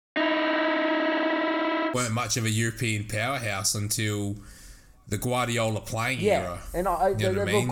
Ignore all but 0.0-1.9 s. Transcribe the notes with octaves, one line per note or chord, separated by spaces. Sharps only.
D#4 E4